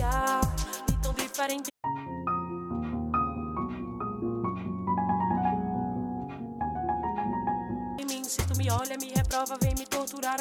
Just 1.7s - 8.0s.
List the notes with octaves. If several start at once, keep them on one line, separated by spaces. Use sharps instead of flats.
C#3 A#5
F2
F2 D#6
F3
D#2
D#2
C#3 D#6
D#2
B1 C#6
A#2
G#3 D#6
A#2
F#2 C#6
F#2
F#2 B5
G#5
F#2 G#5
A#5
B1 G#5
F#5
G#5
G#3
B2
B2
C#3
A#3
D#2 G#5
F#5
F3
G#5
G#3 A#5
G#5
B1
A#5
B2 G#5
B1